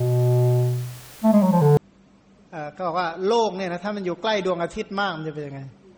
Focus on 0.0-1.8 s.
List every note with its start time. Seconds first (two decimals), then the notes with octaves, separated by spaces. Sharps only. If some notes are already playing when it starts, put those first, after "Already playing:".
Already playing: B2
1.24 A3
1.33 G#3
1.43 F#3
1.52 F3
1.61 D3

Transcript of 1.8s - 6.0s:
ก็บอกว่าโลกเนี่ยนะถ้ามันอยู่ใกล้ดวงอาทิตย์มากมันจะเป็นยังไง